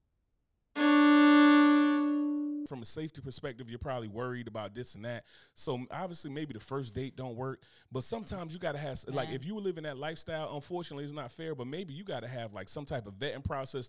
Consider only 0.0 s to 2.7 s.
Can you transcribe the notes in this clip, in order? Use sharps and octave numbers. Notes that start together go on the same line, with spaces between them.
D4 C#5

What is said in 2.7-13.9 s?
from a safety perspective, you're probably worried about this and that. So obviously, maybe the first date don't work, but sometimes you gotta have like if you live in that lifestyle. Unfortunately, it's not fair, but maybe you gotta have like some type of vetting process